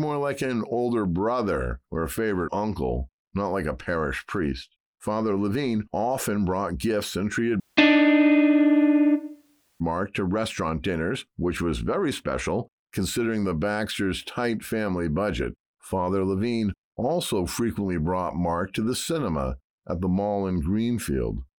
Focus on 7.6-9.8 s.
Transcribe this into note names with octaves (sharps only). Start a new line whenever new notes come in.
D4 D#4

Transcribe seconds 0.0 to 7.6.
more like an older brother or a favorite uncle, not like a parish priest. Father Lavigne often brought gifts and treated